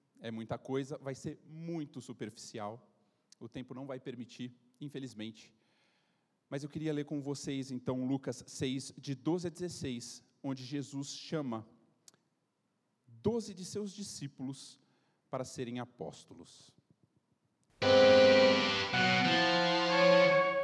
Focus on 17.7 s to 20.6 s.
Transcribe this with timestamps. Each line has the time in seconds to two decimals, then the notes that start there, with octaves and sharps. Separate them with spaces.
17.82 G#3 B3 C4 G4 B4 C5
18.93 B2 F#3 F#5 F#6
19.25 F3 E4
19.91 C#5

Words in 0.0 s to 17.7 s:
é muita coisa, vai ser muito superficial, o tempo não vai permitir, infelizmente. Mas eu queria ler com vocês, então, Lucas 6, de 12 a 16, onde Jesus chama doze de seus discípulos para serem apóstolos.